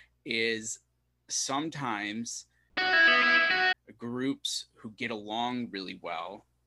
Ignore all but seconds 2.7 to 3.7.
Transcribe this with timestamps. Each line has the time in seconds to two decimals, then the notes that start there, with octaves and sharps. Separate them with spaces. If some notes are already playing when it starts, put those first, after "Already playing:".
2.78 F#4
2.93 E4
3.07 B3
3.22 E4
3.51 F#4